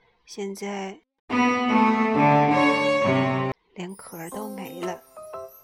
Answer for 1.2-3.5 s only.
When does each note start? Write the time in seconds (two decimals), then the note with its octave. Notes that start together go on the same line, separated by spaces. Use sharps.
1.30 B3
1.69 A3
2.16 D3
2.52 C#5
3.04 C3